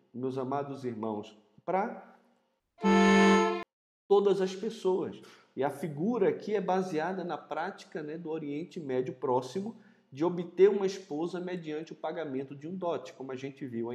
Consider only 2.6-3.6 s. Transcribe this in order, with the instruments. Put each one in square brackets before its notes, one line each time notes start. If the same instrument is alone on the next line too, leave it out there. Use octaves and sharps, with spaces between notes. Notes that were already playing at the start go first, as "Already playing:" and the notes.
[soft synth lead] G3 [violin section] F4 [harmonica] A4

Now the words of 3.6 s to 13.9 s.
todas as pessoas. E a figura aqui é baseada na prática né, do Oriente Médio Próximo de obter uma esposa mediante o pagamento de um dote, como a gente viu a